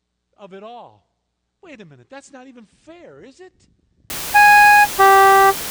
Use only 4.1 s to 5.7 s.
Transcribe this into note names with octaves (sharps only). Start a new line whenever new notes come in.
G#5
G4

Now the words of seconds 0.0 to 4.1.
of it all. Wait a minute, that's not even fair, is it?